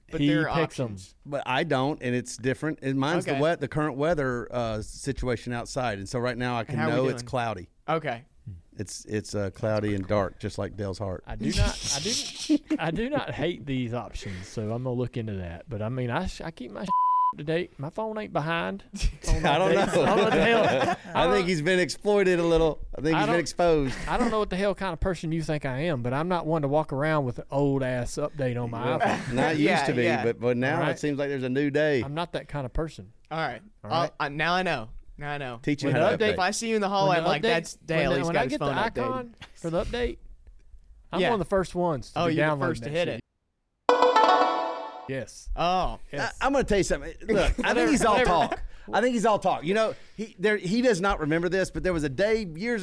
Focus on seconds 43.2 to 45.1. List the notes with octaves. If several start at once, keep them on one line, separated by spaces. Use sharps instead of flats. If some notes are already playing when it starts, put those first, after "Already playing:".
B4
B4
A4
E4
F#4
E4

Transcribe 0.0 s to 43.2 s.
But He there are picks 'em. options. But I don't, and it's different. And mine's Okay. the wet, the current weather uh, situation outside, and so right now I can how are we know it's cloudy. Okay. It's it's uh, cloudy and dark, just like Dale's heart. I do not, I do, I do not hate these options. So I'm gonna look into that. But I mean, I, sh- I keep my up to date. My phone ain't behind. on I don't know. I don't know what the hell. I think he's been exploited a little. I think I he's been exposed. I don't know what the hell kind of person you think I am, but I'm not one to walk around with an old ass update on my iPhone. Not used Yeah, to be, yeah. but but now All right. it seems like there's a new day. I'm not that kind of person. All right. All I'll- right. I, now I know. Now I know. Teach you When how to update- update. If I see you in the hallway, When I'm like, update- that's Dale. When, He's when got I his get the icon updated. for the update, I'm Yeah. one of the first ones. To Oh, be you're the first to hit shit.